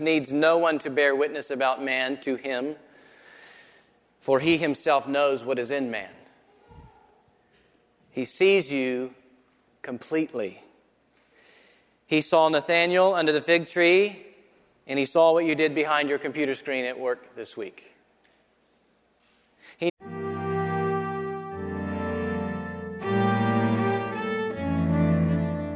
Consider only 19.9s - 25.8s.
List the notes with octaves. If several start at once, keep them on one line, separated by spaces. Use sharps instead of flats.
G2 E3 A#3 G4
F2 D3 G3 A#3 A4
A2 G3 A#3 G4
G4
A4
F2 E3 A3 C#4
D4
D4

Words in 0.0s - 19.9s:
needs no one to bear witness about man to him, for he himself knows what is in man. He sees you completely. He saw Nathanael under the fig tree, and he saw what you did behind your computer screen at work this week. He